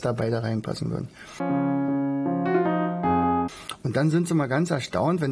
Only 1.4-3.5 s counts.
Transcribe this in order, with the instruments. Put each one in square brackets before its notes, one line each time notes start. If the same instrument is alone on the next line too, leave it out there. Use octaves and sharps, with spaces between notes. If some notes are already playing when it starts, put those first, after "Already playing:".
Already playing: [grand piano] F3 C#4
C#3
C#3
F3
F#4
F4
F3 D#4
F2 G#4
G#4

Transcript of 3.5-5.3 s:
Und dann sind sie mal ganz erstaunt, wenn